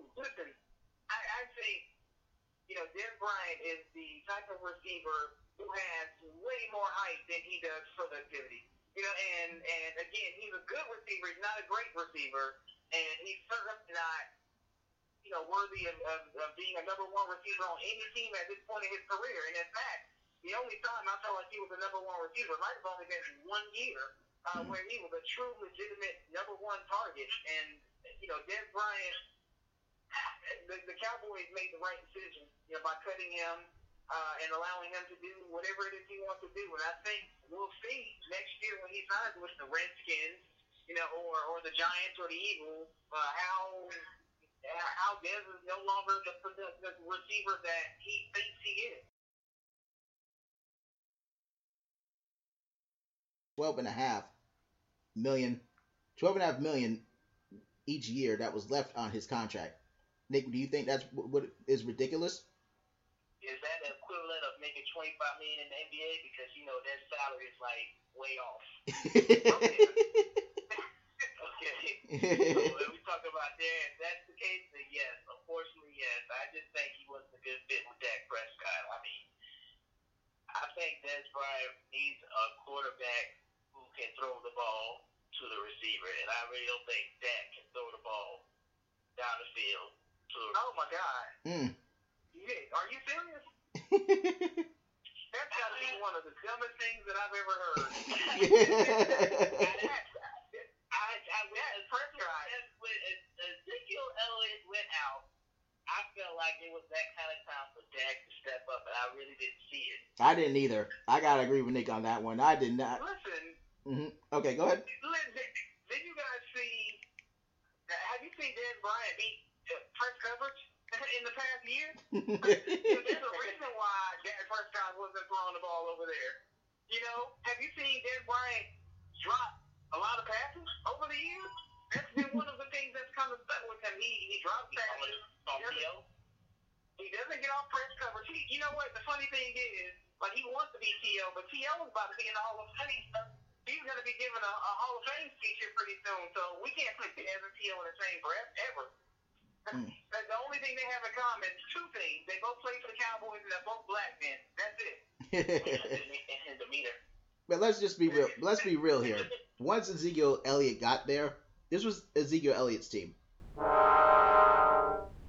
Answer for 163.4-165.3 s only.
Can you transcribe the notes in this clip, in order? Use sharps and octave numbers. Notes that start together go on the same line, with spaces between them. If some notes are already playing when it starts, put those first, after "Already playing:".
G#2 D3 D#3 G3 G#3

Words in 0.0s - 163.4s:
listen. I, I think, you know, Dez Bryant is the type of receiver who has way more height than he does productivity. You know, and and again, he's a good receiver. He's not a great receiver, and he's certainly not, you know, worthy of, of, of being a number one receiver on any team at this point in his career. And in fact, the only time I felt like he was a number one receiver might have only been one year uh, Mhm. where he was a true, legitimate number one target. And you know, Dez Bryant, the, the Cowboys made the right decision, you know, by cutting him uh, and allowing him to do whatever it is he wants to do. And I think we'll see next year when he signs with the Redskins, you know, or or the Giants or the Eagles, uh, how how Dez is no longer the, the, the receiver that he thinks he is. Twelve and a half million, twelve and a half million each year that was left on his contract. Nick, do you think that's what is ridiculous? Is that the equivalent of making twenty five million in the NBA? Because you know their salary is like way off. Okay. so when we talk about that, if that's the case, then yes, unfortunately, yes. I just think he wasn't a good fit with Dak Prescott. I mean, I think Dez Bryant needs a quarterback who can throw the ball to the receiver, and I really don't think Dak can throw the ball down the field. To oh my God! Hmm. Yeah, are you serious? That's got to be one of the dumbest things that I've ever heard. I, I, that is perfect. When Ezekiel Elliott went out, I felt like it was that kind of time for Dak to step up, and I really didn't see it. I didn't either. I gotta agree with Nick on that one. I did not. Listen, hmm Okay, go ahead. listen, did you guys see? Have you seen Dez Bryant beat uh, press coverage in the past year? There's a reason why Dak Prescott wasn't throwing the ball over there. You know, have you seen Dez Bryant drop a lot of passes over the years? That's been one of the things that's kind of stuck with him. He he drops passes. He doesn't, he doesn't get off press coverage. He, you know what? The funny thing is, like he wants to be T.O., but T.O. is about to be in the Hall of Fame. He's going to be given a, a Hall of Fame speech here pretty soon, so we can't put Dez and T.O. in the same breath ever. Hmm. That's the only thing they have in common is two things. They both play for the Cowboys and they're both black men. That's it. and his but let's just be real. Let's be real here. Once Ezekiel Elliott got there, this was Ezekiel Elliott's team.